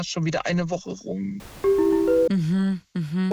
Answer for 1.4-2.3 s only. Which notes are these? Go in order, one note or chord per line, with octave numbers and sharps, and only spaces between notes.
G4
E4
E4
B4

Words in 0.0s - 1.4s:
schon wieder eine Woche rum.